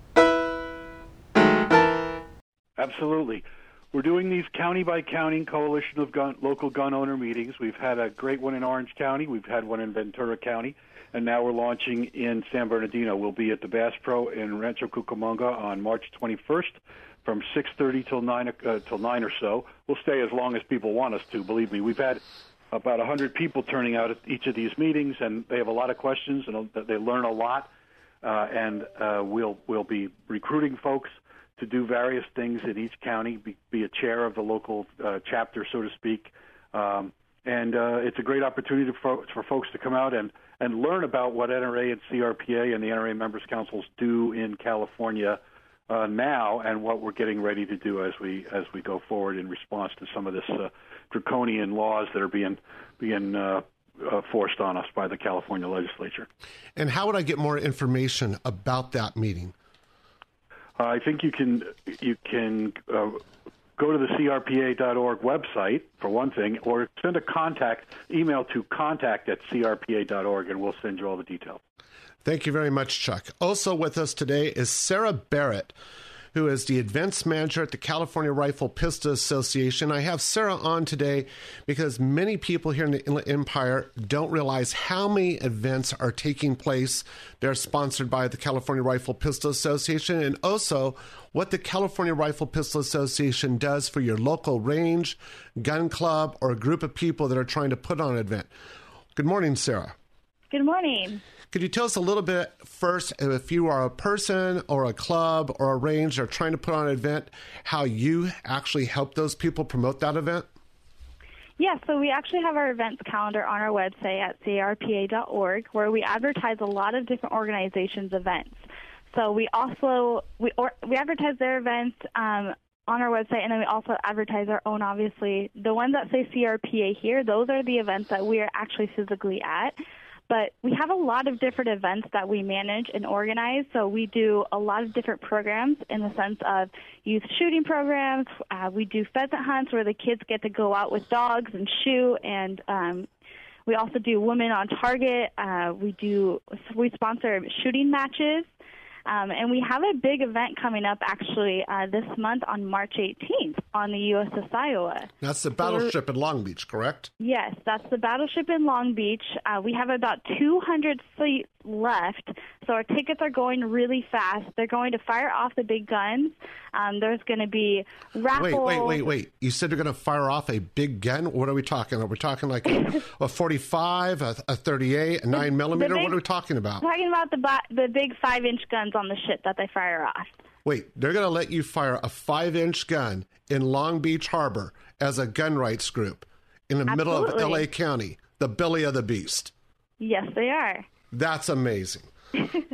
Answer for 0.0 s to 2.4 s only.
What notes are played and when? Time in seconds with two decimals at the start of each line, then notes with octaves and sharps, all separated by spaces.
0.16 E4 B4 E5
1.35 D#3 F#3 G#3 A3
1.70 E3 A#4 A5